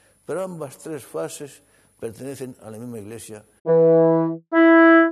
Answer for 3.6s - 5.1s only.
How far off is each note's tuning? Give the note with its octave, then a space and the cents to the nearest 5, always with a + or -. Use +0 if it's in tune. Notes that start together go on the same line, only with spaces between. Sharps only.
E3 -10
E4 +0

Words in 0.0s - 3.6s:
Pero ambas tres fases pertenecen a la misma iglesia,